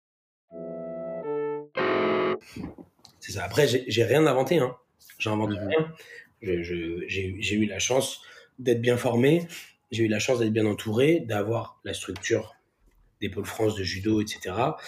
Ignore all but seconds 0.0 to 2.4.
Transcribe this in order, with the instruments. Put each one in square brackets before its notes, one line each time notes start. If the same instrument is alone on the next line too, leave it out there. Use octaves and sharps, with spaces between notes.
[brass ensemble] E2 F3 E5
D3 A4
[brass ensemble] A3 D#4 E4 [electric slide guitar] F#4 G#4 C5